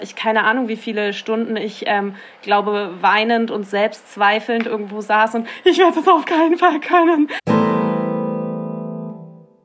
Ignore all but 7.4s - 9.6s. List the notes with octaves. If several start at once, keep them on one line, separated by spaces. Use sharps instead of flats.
E3 G3 A3 B3 A#4 C5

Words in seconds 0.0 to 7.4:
Ich keine Ahnung, wie viele Stunden ich, ähm, glaube, weinend und selbstzweifelnd irgendwo saß und ich werde das auf keinen Fall können.